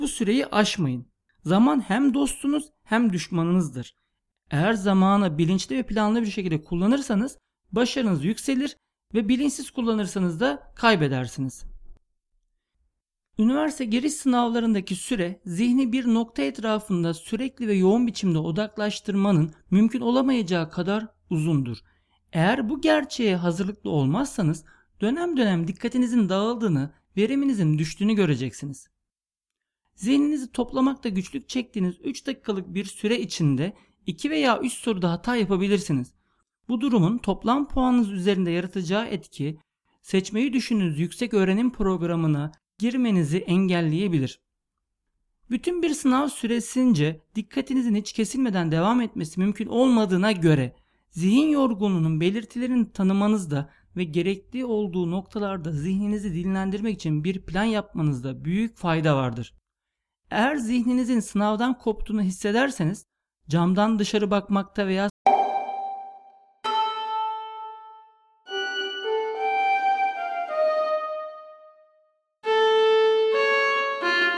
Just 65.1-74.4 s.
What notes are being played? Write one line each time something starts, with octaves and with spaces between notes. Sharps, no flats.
G5
A4 E6
G4 F#6
A4
G5
F5
D#5
A4
C#5
F4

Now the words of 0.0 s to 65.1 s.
bu süreyi aşmayın. Zaman hem dostunuz hem düşmanınızdır. Eğer zamanı bilinçli ve planlı bir şekilde kullanırsanız başarınız yükselir ve bilinçsiz kullanırsanız da kaybedersiniz. Üniversite giriş sınavlarındaki süre zihni bir nokta etrafında sürekli ve yoğun biçimde odaklaştırmanın mümkün olamayacağı kadar uzundur. Eğer bu gerçeğe hazırlıklı olmazsanız dönem dönem dikkatinizin dağıldığını, veriminizin düştüğünü göreceksiniz. Zihninizi toplamakta güçlük çektiğiniz 3 dakikalık bir süre içinde 2 veya 3 soruda hata yapabilirsiniz. Bu durumun toplam puanınız üzerinde yaratacağı etki seçmeyi düşündüğünüz yüksek öğrenim programına girmenizi engelleyebilir. Bütün bir sınav süresince dikkatinizin hiç kesilmeden devam etmesi mümkün olmadığına göre zihin yorgunluğunun belirtilerini tanımanızda ve gerekli olduğu noktalarda zihninizi dinlendirmek için bir plan yapmanızda büyük fayda vardır. Eğer zihninizin sınavdan koptuğunu hissederseniz, camdan dışarı bakmakta veya